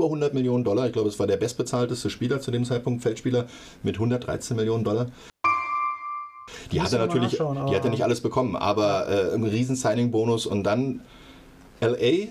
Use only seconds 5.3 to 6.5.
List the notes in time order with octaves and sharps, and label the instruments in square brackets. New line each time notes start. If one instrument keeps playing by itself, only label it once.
[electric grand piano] C6 D6 D7